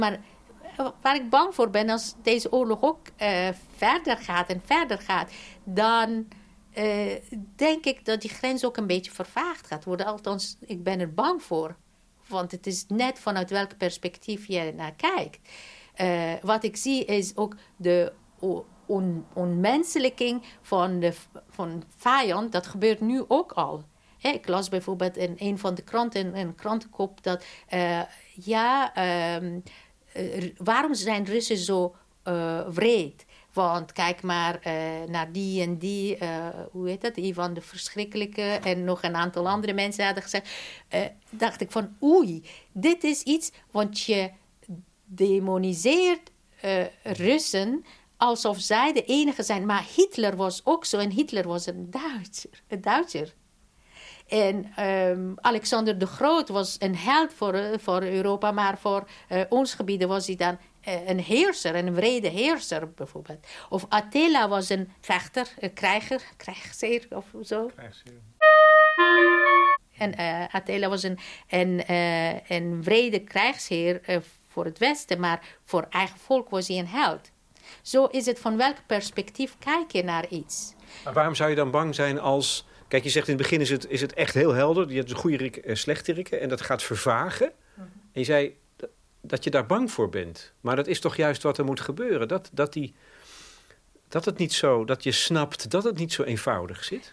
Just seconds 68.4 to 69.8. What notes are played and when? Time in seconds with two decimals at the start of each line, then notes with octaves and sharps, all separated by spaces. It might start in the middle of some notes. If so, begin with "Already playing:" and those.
68.42 D#5
68.98 F4
69.18 D5
69.45 C#6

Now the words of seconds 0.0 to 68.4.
Maar waar ik bang voor ben, als deze oorlog ook uh, verder gaat en verder gaat, dan uh, denk ik dat die grens ook een beetje vervaagd gaat worden. Althans, ik ben er bang voor. Want het is net vanuit welk perspectief je naar kijkt. Uh, wat ik zie is ook de on onmenselijking van de van vijand. Dat gebeurt nu ook al. ik las bijvoorbeeld in een van de kranten, een krantenkop, dat ja, uh, waarom zijn Russen zo uh, wreed? Want kijk maar uh, naar die en die, hoe heet dat, van de verschrikkelijke en nog een aantal andere mensen hadden gezegd. dacht ik van oei, dit is iets, want je demoniseert Russen alsof zij de enige zijn. Maar Hitler was ook zo en Hitler was een Duitser. Een Duitser. En um, Alexander de Groot was een held voor, eh, voor Europa, maar voor uh, ons gebieden was hij dan uh, een heerser, een wrede heerser bijvoorbeeld. Of Attila was een vechter, een krijger, krijgsheer of zo. Krijgsheer.